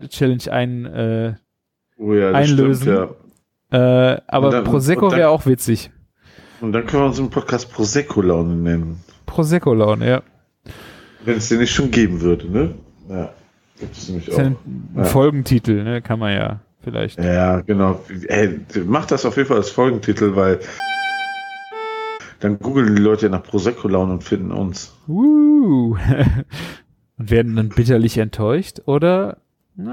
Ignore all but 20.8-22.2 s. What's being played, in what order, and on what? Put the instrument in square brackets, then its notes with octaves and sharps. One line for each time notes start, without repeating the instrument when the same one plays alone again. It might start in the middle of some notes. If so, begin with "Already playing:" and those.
Already playing: [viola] G5
A4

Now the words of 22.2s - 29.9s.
dann googeln die Leute nach Prosecco-Laune und finden uns. Uh. Und werden dann bitterlich enttäuscht oder?